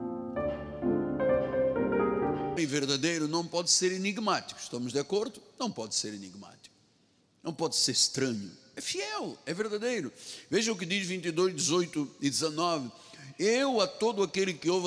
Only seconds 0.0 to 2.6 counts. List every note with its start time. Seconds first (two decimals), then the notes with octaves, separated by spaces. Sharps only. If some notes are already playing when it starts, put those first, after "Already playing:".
Already playing: A#2 F3 C4
0.36 D2 D5
0.82 D3 G#3 C4 F4
1.20 C5
1.29 C2 D5
1.53 C5
1.76 A#2 G3 C4 A#4
1.92 A#4
1.99 G#4
2.22 D3 G4